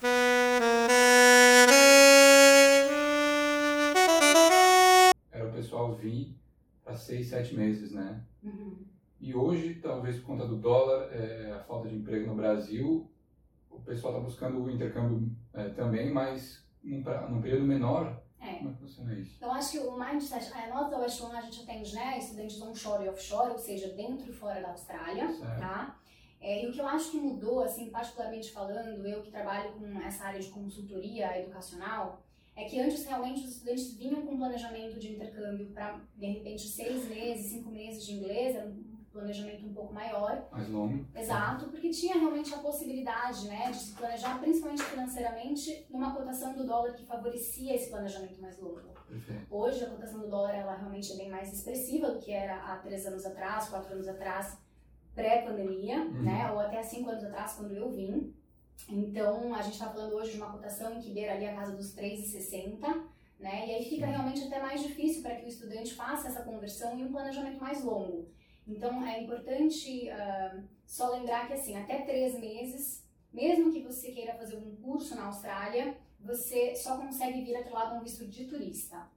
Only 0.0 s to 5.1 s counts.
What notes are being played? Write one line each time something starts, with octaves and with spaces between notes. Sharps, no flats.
B3
A#3
B3
B3
C#4
D4
F#4
E4
D4
E4
F#4